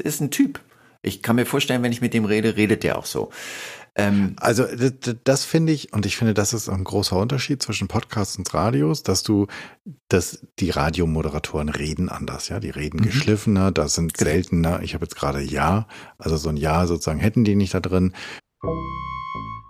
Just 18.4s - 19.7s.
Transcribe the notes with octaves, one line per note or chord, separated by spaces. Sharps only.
C2 G2 E3 C6 C#6
A1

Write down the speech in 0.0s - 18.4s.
ist ein Typ. Ich kann mir vorstellen, wenn ich mit dem rede, redet der auch so. Ähm, also das, das finde ich, und ich finde, das ist ein großer Unterschied zwischen Podcasts und Radios, dass du, dass die Radiomoderatoren reden anders, ja, die reden mhm. geschliffener, da sind genau. seltener, ich habe jetzt gerade Ja, also so ein Ja sozusagen hätten die nicht da drin,